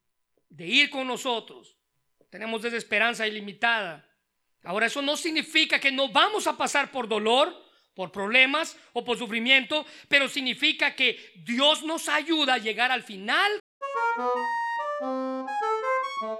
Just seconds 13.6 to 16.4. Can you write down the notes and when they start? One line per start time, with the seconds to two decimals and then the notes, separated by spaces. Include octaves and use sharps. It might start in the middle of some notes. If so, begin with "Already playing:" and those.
13.82 C#5
13.95 A#4
14.18 B3
14.36 A#5
14.79 D5
15.01 C4
15.47 G#5
15.62 A4
15.83 C5
16.03 C#6
16.22 A3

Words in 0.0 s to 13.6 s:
de ir con nosotros. Tenemos esa esperanza ilimitada. Ahora, eso no significa que no vamos a pasar por dolor, por problemas o por sufrimiento, pero significa que Dios nos ayuda a llegar al final